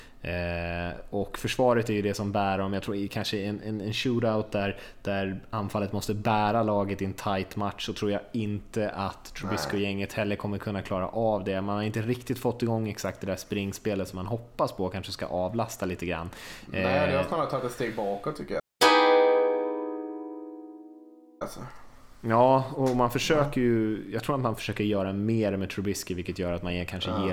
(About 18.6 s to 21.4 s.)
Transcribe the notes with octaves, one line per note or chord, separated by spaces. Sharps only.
B3 D#4 E4 G4 G#4 B4